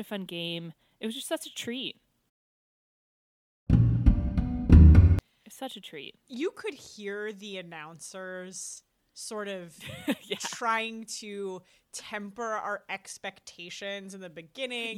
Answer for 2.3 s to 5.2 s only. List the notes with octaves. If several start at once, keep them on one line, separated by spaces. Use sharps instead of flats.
A#1 C#4
G3 A#3
B3
D#2 F#3
F#2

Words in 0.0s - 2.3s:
fun game. It was just such a treat.